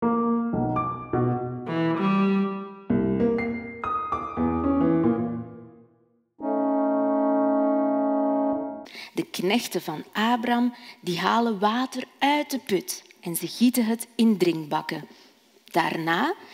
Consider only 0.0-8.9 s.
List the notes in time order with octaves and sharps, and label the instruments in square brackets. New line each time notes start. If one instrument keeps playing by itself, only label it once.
[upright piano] A#3
B1
D6
B2
[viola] E3
G3
[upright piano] C2
A#3
C7
D#6
D6
E2
C#4
E3
A#2
[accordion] A3 C#4 D#4